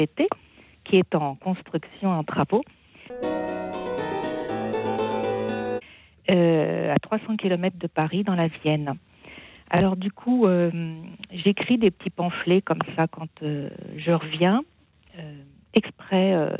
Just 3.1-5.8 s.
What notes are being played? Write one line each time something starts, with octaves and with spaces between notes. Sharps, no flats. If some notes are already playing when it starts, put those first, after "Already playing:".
Already playing: B3
F#2 D#4 F#4
F#2
F#2 C5
B4
D#3 A4
G4
B3 D#4 F#4
A2 E4 G4
A2 F#4 A4
G4 B4
A2 A4 C5
G4 B4
A2 G4 B4
B3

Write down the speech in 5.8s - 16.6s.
à 300 km de Paris, dans la Vienne. Alors, du coup, j'écris des petits pamphlets comme ça quand je reviens. Exprès,